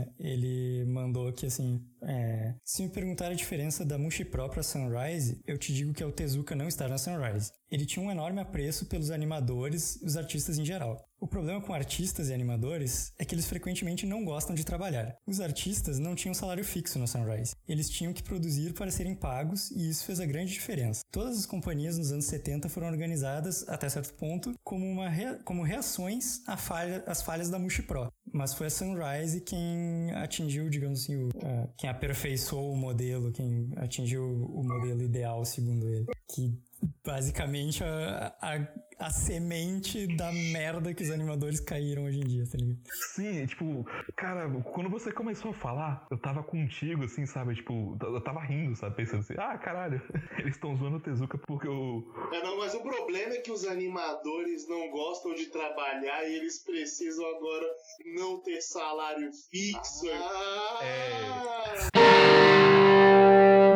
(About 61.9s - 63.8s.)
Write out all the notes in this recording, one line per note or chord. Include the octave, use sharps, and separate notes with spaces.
G3 A#4